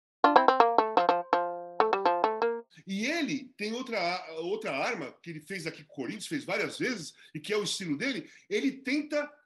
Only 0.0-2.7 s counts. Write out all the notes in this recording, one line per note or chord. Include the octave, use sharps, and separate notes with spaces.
D4 F4
C4 E4
C4
A#3
A3
F3
F3
F3
A3
G3
F3
A3
A#3